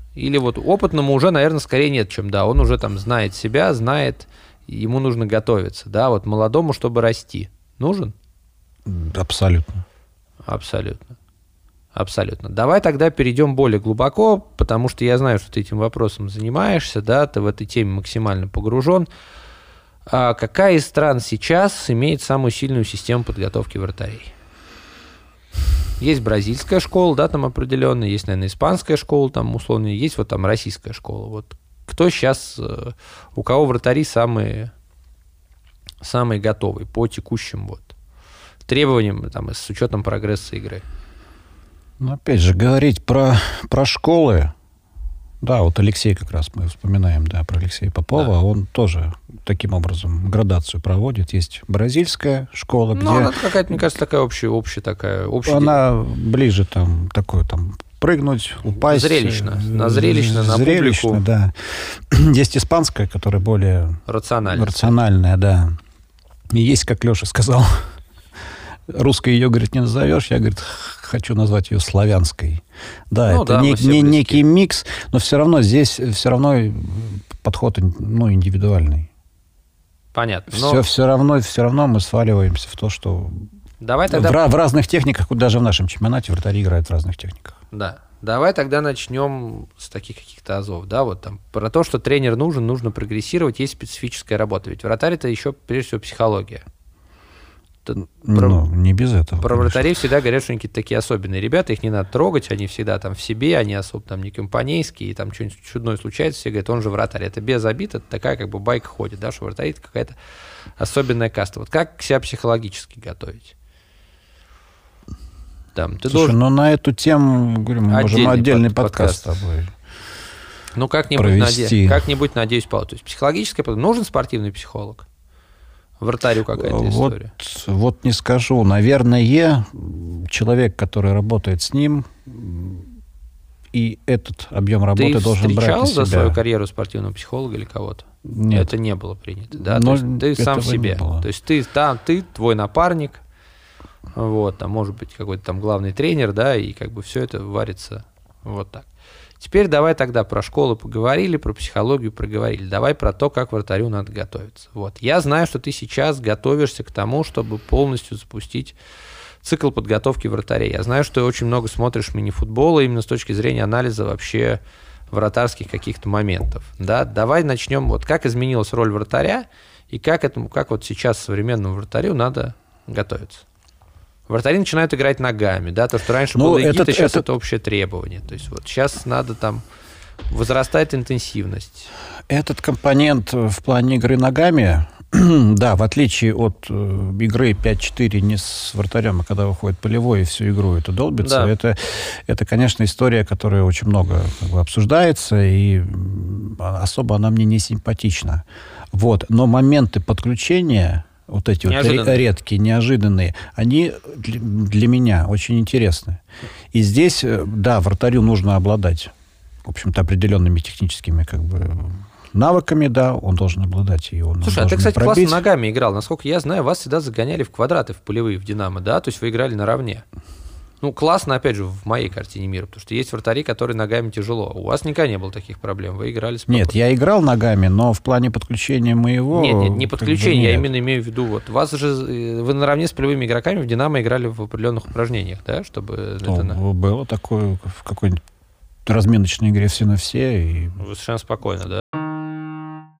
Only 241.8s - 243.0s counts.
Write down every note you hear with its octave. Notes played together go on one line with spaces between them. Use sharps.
D#3